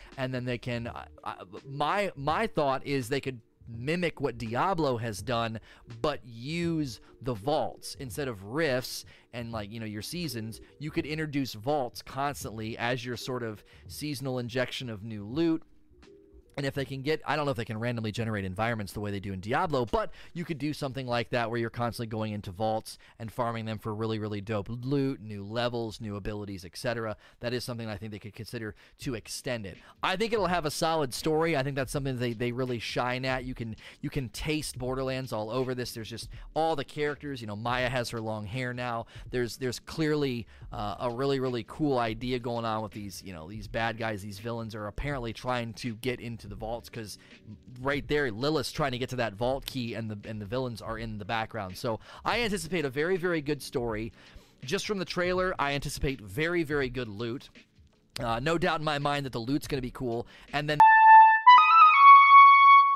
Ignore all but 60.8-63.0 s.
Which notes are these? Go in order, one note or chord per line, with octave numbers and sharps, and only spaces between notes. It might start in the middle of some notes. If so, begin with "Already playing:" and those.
Already playing: A5
B5
D#6
E6
D#6
C#6